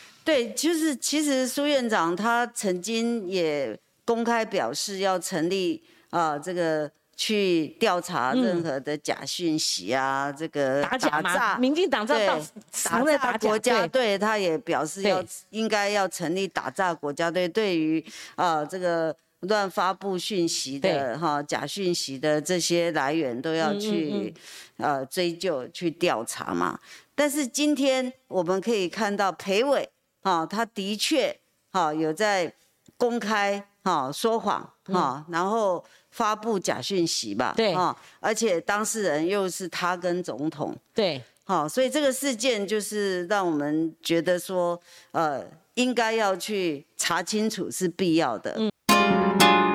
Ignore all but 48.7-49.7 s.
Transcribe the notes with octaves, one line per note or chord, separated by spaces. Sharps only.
G#3 F4 A4 D5
G3
F#3
G3
F#3 D4 F4 G#4